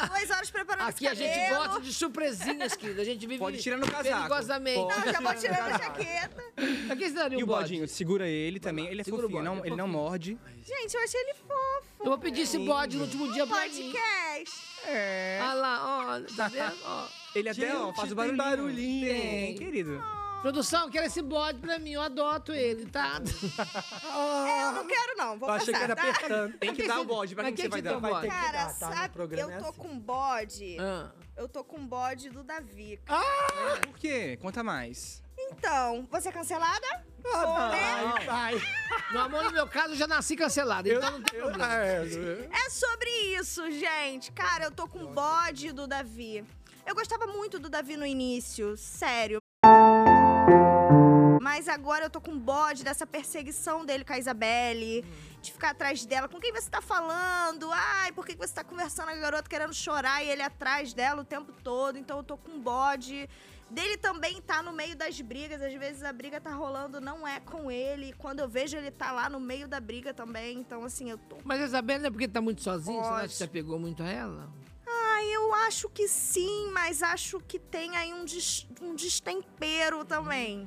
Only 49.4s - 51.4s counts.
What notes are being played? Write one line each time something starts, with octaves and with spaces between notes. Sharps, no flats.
A3 A5
F2 A5
F3
D3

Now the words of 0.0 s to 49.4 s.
Duas horas preparando Aqui esse a gente cabelo. gosta de surpresinhas, querida. A gente vive Pode tirar no casaco. perigosamente. Pode. Não, já vou tirando a jaqueta. Pra quem você daria E um o bode? bodinho, segura ele também. Ele é Segura o fofinho, bode, não- é ele não fofinho. morde. Gente, eu achei ele fofo. Eu vou pedir esse bode no último dia pra mim. Podcast. É. Olha lá, olha, tá vendo? Ó. Ele até, ó, faz o barulhinho. barulhinho. Tem, querido. Produção, quero esse bode pra mim, eu adoto ele, tá? É, eu não quero, não. Vou Eu achei que passar, era tá? apertando. Tem que dar o bode. Pra mas quem que você quem vai dar? o bode? Vai ter que Cara, dar, tá? No sabe, programa eu é tô assim. com bode. Ah. Eu tô com bode do Davi. Ah, por quê? Conta mais. Então, você é cancelada? No amor, no meu caso, eu já nasci cancelado, então não tem problema. É, É sobre isso, gente. Cara, eu tô com bode do Davi. Eu gostava muito do Davi no início, sério.